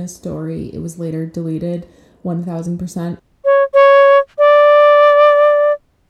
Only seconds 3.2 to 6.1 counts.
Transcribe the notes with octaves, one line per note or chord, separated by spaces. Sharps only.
C#5
C#5
D5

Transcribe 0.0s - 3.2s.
his story. It was later deleted 1000%